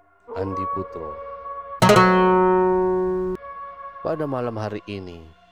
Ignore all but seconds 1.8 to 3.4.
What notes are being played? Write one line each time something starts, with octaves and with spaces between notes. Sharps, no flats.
F#3
G#3
F#3